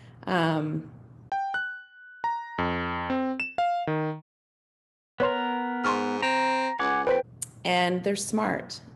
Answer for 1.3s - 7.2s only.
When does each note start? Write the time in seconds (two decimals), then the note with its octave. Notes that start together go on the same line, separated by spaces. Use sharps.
1.32 G5
1.54 F#6
2.24 A#5
2.58 F2
3.10 C4
3.40 E7
3.58 F5
3.87 D#3
5.20 B3 A#4 B4 C#5 C6
5.84 G#2 C6 C#6 F6
6.22 C4 A#5
6.79 C#2 F#5 G#5 D6
7.07 F2 B4 C5 G5 B6